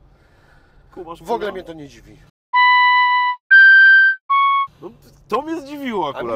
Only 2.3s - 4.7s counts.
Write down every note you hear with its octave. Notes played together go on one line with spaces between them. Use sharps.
B5
G6
C#6